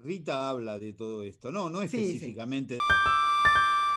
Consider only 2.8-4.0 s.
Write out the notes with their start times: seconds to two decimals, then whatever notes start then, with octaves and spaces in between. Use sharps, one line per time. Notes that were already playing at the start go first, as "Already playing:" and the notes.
Already playing: D6
2.90 G6
3.06 E6
3.45 A6
3.55 G6